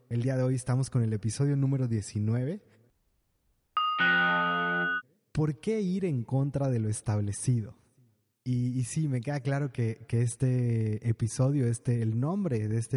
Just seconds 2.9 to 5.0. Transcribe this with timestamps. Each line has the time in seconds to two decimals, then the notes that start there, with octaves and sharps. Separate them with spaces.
3.77 D#6
4.00 F2 F#6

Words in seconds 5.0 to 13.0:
¿Por qué ir en contra de lo establecido? Y, y sí, me queda claro que, que, este episodio, este, el nombre de este